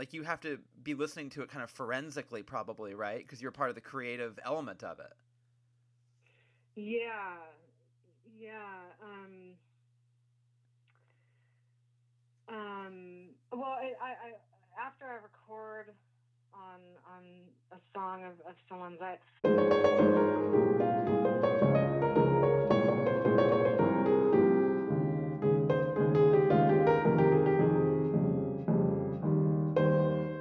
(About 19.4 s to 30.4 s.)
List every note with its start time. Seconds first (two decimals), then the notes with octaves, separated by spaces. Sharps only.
19.44 G#2 F3 G#3 C5
19.58 C#5
19.71 C#5
19.84 C#5
19.98 G#2 F3 G#3 C5
20.17 A#4
20.35 G#4
20.53 C2 A#2 G#3 G4
20.80 F4
21.07 C2 A#2 G#3 G#4
21.25 C5
21.43 C#5
21.61 C#2 C#3 F3 G#3 C#5
21.75 D#5
22.02 A#4
22.16 C#2 C#3 F3 G#3 A#4
22.43 C#5
22.70 C2 A#2 G#3 C#5
22.89 C#5
23.06 C5
23.24 C2 A#2 G#3 C5
23.38 C#5
23.52 C#5
23.65 C5
23.79 C2 C3 F3 A#4
24.06 G#4
24.33 C2 C3 F3 G4
24.88 D#2 C#3 G#3
25.42 D#2 C#3 G#3 G#4
25.70 C5
25.96 D#2 C#3 G#3 G#4
26.15 G#4
26.33 G4
26.50 D#2 C#3 G#3 F4
26.69 G4
26.87 A#4
27.05 F2 C3 D#3 A#4
27.18 G4
27.32 G#4
27.46 G4
27.59 F2 C3 D#3 G#4
28.14 F2 C#3 G3
28.68 F2 C#3 G3
29.22 D#2 D#3 G3
29.76 D#2 D#3 G3 C5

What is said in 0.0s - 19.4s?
Like you have to be listening to it kind of forensically, probably, right? Because you're part of the creative element of it. Yeah, yeah. Um, um, well, I, I, after I record on on a song of, of someone's, I